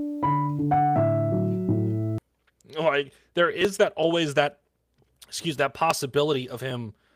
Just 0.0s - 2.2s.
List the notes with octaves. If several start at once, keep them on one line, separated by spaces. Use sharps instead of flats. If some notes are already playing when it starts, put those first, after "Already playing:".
Already playing: D4
D3 B5
D3
F#5
A2 E5
F#3
A2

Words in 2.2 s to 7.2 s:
Like there is that always that excuse that possibility of him